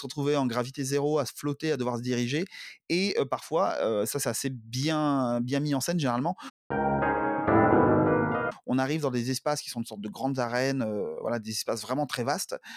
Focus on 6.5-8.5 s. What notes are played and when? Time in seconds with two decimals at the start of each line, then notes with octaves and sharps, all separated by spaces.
6.70 C#2 A#4 G5
7.02 C#4 D#4 G#4 C5 C#5
7.47 F2 A2 G3 G#3 D4 E4
7.71 G#1 B2
8.06 A#3 B4
8.32 D#5 F5